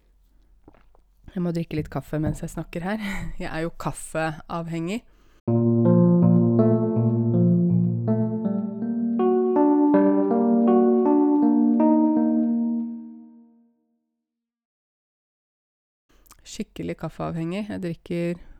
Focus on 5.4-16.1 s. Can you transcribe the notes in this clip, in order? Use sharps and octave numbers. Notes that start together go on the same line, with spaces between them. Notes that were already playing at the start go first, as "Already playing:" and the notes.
A#2
F3
A#2
A3
A#2
F3
A#2
A3
G3
A#3
F#4
D4
G3
A#3
F#4
D4
A#3
D#4
A#3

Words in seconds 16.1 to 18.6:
Skikkelig kaffeavhengig. Jeg drikker